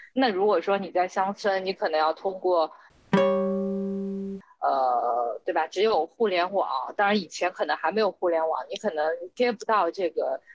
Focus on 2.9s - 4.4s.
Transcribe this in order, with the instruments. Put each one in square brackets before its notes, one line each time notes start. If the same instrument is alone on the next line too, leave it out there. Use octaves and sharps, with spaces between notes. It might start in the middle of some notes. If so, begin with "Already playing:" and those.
[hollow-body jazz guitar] G3 C#5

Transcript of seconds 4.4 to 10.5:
呃，对吧？只有互联网，当然以前可能还没有互联网，你可能接不到这个